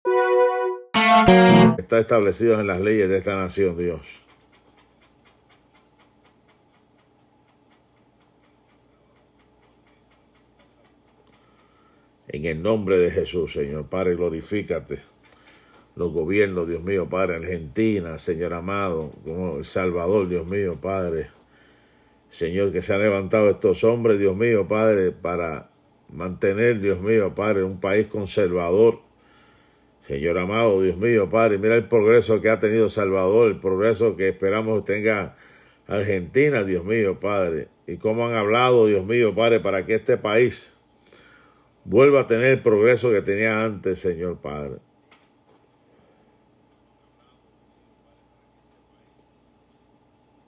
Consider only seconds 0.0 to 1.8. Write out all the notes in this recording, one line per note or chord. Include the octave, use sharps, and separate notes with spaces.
F#4 B4
A3 F5
F#3 A#3
B2 E3 A3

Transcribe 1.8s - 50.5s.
está establecido en las leyes de esta nación, Dios. En el nombre de Jesús, Señor Padre, glorifícate los gobiernos, Dios mío, Padre, Argentina, Señor amado, como El Salvador, Dios mío, Padre. Señor, que se han levantado estos hombres, Dios mío, Padre, para mantener, Dios mío, Padre, un país conservador. Señor amado, Dios mío, Padre, mira el progreso que ha tenido Salvador, el progreso que esperamos tenga Argentina, Dios mío, Padre, y cómo han hablado, Dios mío, Padre, para que este país vuelva a tener el progreso que tenía antes, Señor Padre.